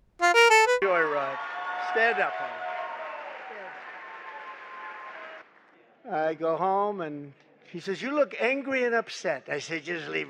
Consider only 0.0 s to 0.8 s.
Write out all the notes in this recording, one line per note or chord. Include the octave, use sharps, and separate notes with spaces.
F4
A#4
A4
B4